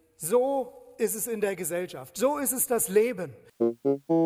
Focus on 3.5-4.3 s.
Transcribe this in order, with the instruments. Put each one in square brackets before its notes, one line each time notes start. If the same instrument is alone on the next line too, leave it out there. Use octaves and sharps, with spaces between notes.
[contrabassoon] A#2
C#3
E3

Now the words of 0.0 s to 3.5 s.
so ist es in der Gesellschaft, so ist es das Leben,